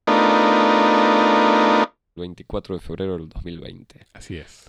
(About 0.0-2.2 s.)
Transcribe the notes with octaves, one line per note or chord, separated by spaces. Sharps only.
A3 B3 D4 D#4 F4 A#4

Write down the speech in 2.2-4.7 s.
24 de febrero del 2020. Así es.